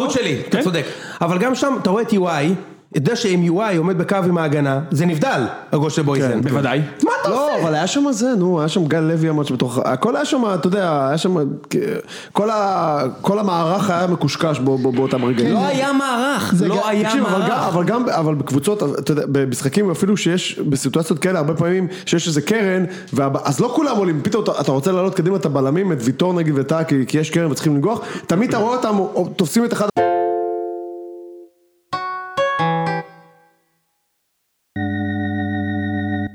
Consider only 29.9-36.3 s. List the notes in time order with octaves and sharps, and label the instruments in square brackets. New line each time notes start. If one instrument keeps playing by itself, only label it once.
[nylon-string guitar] F4 A4 C5
[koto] F#4
C#5
E3
G4
[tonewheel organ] G2 G#3 D4 F#5 A#6